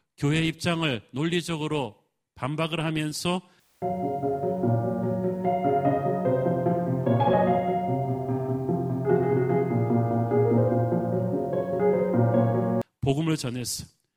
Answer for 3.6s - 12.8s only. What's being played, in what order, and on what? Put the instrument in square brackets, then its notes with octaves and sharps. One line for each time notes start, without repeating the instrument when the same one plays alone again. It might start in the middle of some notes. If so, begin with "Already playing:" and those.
[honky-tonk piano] F#3 F5
C#3
C#3
F#3
A#2
F#3
F#3
F#3
F#3 F5
C#3
C#3 D#5
F#3
C3 C5
F3
F3
C3
A#2 C#5
G#5
F#3 C#5
D#5
F#3 F5
F#3
C3
C3
C3
C3
F3
C3
G#4
F3 F#4
G#4
C3
F#4
F3 G#4
A#2
A#2
A#2
A#2 G#4
A#4
A#2
C5
A#2
F3
F#3
C#3
F#3 C#5
F#3
G#4
F#3 C5
A#2
A#2 C#5
F#3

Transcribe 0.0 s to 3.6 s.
교회 입장을 논리적으로 반박을 하면서